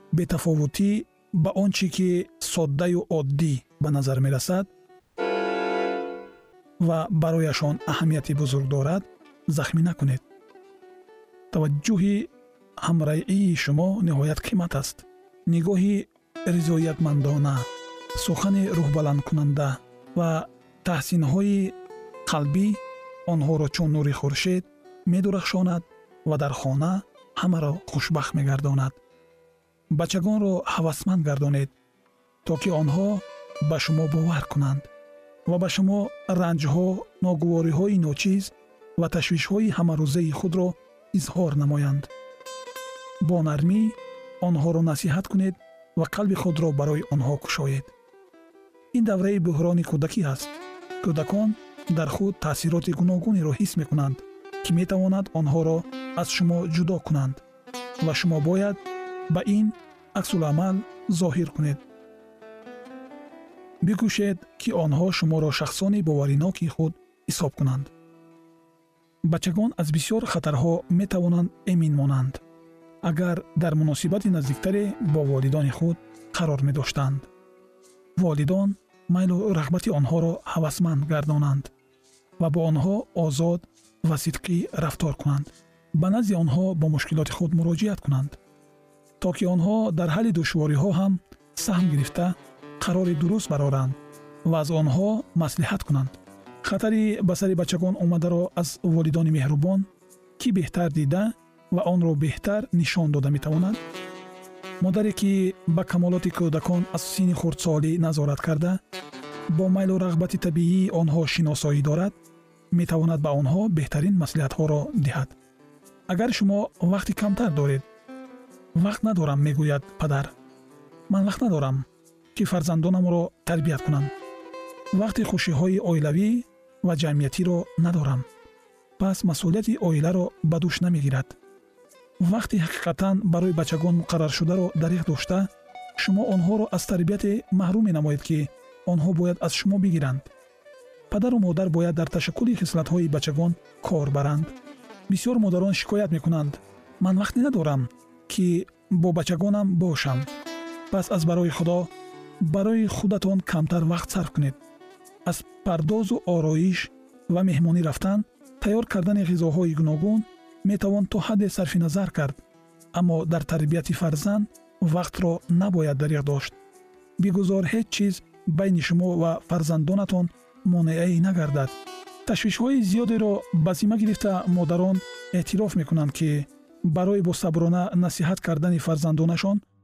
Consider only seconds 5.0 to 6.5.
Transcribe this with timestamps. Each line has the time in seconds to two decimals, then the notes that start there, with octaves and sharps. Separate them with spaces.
5.18 G3 C#4 E4 F4 A4 B4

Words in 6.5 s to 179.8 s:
ва барояшон аҳамияти бузург дорад захмӣ накунед таваҷҷӯҳи ҳамрайии шумо ниҳоят қимат аст. Нигоҳи ризоятмандона сухани рӯҳбаландкунанда ва таҳсинҳои қалбӣ онҳоро чун нури хуршед медурахшонад ва дар хона ҳамаро хушбахт мегардонад. Бачагонро ҳавасманд гардонед то ки онҳо ба шумо бовар кунанд ва ба шумо ранҷҳо ногувориҳои ночиз ва ташвишҳои ҳамарӯзаи худро изҳор намоянд. Бо нармӣ онҳоро насиҳат кунед ва қалби худро барои онҳо кушоед. Ин давраи буҳрони кӯдакӣ аст. Кӯдакон дар худ таъсироти гуногунеро ҳис мекунанд ки метавонад онҳоро аз шумо ҷудо кунанд ва шумо бояд ба ин аксуламал зоҳир кунед. Бикӯшед ки онҳо шуморо шахсони бовариноки худ ҳисоб кунанд бачагон аз бисёр хатарҳо метавонанд эмин монанд. Агар дар муносибати наздиктаре бо волидони худ қарор медоштанд. Волидон майлу рағбати онҳоро ҳавасманд гардонанд ва бо онҳо озод ва сидқӣ рафтор кунанд. Ба назди онҳо бо мушкилоти худ муроҷиат кунанд. То ки онҳо дар ҳалли душвориҳо ҳам саҳм гирифта қарори дуруст бароранд ва аз онҳо маслиҳат кунанд хатари ба сари бачагон омадаро аз волидони меҳрубон кӣ беҳтар дида ва онро беҳтар нишон дода метавонад модаре ки ба камолоти кӯдакон аз синни хурдсолӣ назорат карда бо майлу рағбати табиии онҳо шиносоӣ дорад метавонад ба онҳо беҳтарин маслиҳатҳоро диҳад. Агар шумо вақти камтар доред вақт надорам мегӯяд падар. Ман вақт надорам ки фарзандонамро тарбият кунам вақти хушиҳои оилавӣ ва ҷамъиятиро надорам. Пас масъулияти оиларо ба дӯш намегирад. Вақти ҳақиқатан барои бачагон муқарраршударо дариқ дошта шумо онҳоро аз тарбияте маҳрум менамоед ки онҳо бояд аз шумо бигиранд. Падару модар бояд дар ташаккули хислатҳои бачагон кор баранд. Бисёр модарон шикоят мекунанд. Ман вақте надорам ки бо бачагонам бошам. Пас аз барои худо барои худатон камтар вақт сарф кунед аз пардозу ороиш ва меҳмонӣ рафтан тайёр кардани ғизоҳои гуногун метавон то ҳадде сарфи назар кард аммо дар тарбияти фарзанд вақтро набояд дариқ дошт. Бигузор ҳеҷ чиз байни шумо ва фарзандонатон монеаӣ нагардад. Ташвишҳои зиёдеро ба зимма гирифта модарон эътироф мекунанд ки барои босаброна насиҳат кардани фарзандонашон